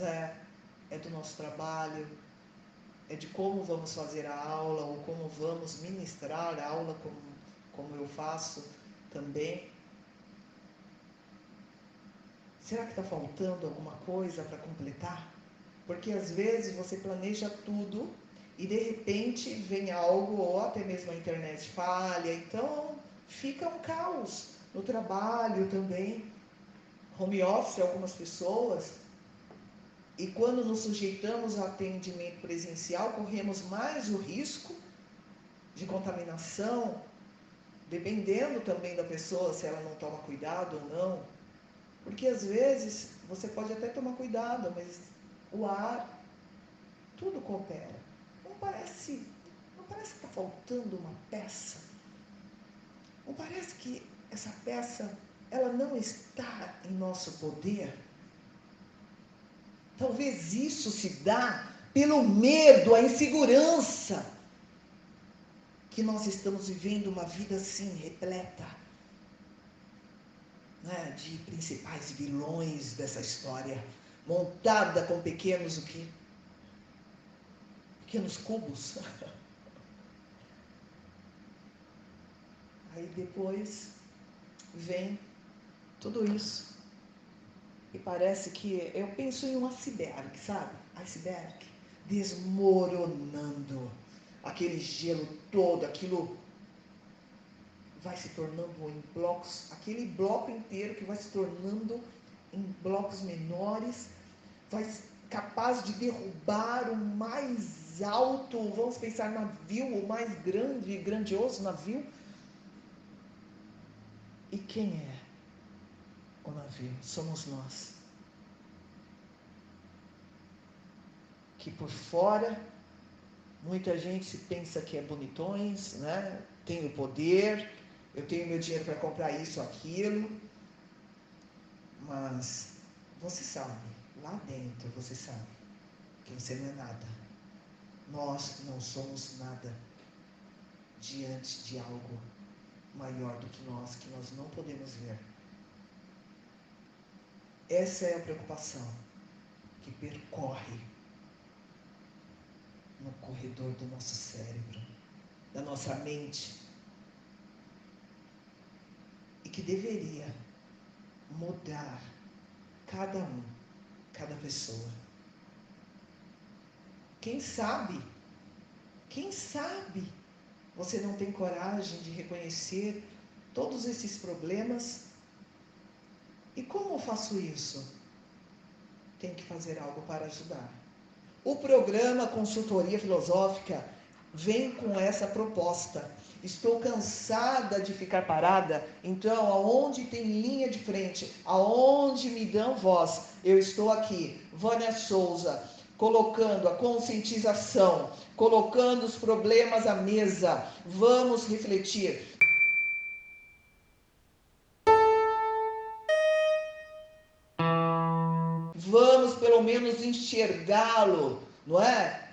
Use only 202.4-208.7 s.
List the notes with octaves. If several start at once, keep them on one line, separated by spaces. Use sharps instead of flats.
D7
A4
D#5
E3